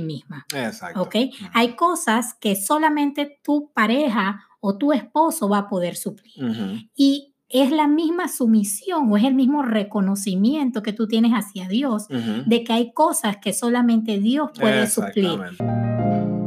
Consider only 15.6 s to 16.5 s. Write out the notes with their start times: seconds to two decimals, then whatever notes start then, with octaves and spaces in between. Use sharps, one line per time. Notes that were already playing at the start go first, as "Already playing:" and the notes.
Already playing: A#2 G3 D#5 F5
15.68 G5
15.83 D#5
15.98 D3 F3 G#3 F5
16.18 F5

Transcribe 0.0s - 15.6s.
misma. Exacto. ¿Ok? Hay cosas que solamente tu pareja o tu esposo va a poder suplir. Y es la misma sumisión o es el mismo reconocimiento que tú tienes hacia Dios de que hay cosas que solamente Dios puede suplir.